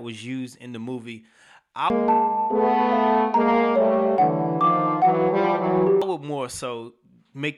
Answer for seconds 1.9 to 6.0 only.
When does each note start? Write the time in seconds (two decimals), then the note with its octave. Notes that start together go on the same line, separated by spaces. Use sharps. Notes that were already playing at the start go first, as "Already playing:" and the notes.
Already playing: G#3 A#3
2.08 A5
2.50 A3 B3 G#4
2.92 F5
3.34 G#3 A#3 A#5
3.76 G3 A3 C#5
4.18 D3 E3 F#5
4.60 D#3 F3 D6
5.02 E3 F#3 F#5
5.30 F3 G3
5.45 B5
5.58 E3 F#3
5.87 G4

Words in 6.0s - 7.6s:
would more so make